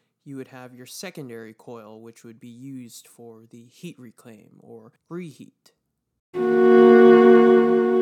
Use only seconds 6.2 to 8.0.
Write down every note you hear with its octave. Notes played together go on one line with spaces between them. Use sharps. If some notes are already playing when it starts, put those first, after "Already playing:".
A#3 F#4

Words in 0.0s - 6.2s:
you would have your secondary coil, which would be used for the heat reclaim or reheat.